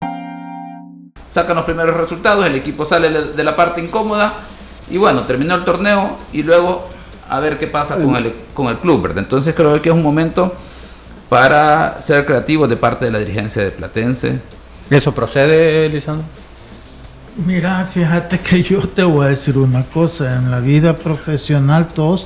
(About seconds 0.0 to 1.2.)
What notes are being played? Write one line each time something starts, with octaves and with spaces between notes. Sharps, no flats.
F3 B3 C#4 F5 G5 A#5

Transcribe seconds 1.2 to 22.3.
sacan los primeros resultados, el equipo sale de la parte incómoda y bueno, terminó el torneo y luego a ver qué pasa con el, con el club, ¿verdad? Entonces creo que es un momento para ser creativos de parte de la dirigencia de Platense. ¿Eso procede, Lisandro? Mira, fíjate que yo te voy a decir una cosa, en la vida profesional todos